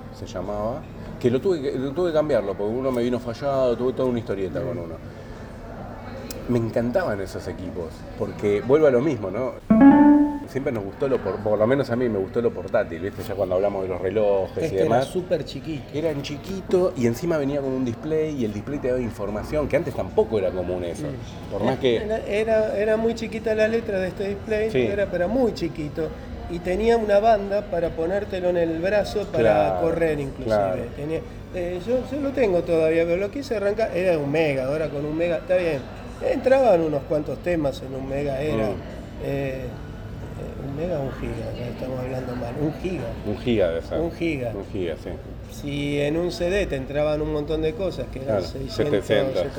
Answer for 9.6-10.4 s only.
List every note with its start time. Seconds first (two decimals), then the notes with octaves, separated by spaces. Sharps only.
9.70 A3
9.81 C#4
9.91 D4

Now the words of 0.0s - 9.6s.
se llamaba, que lo tuve, que lo tuve que cambiarlo, porque uno me vino fallado, tuve toda una historieta con uno. Me encantaban esos equipos, porque vuelvo a lo mismo, ¿no?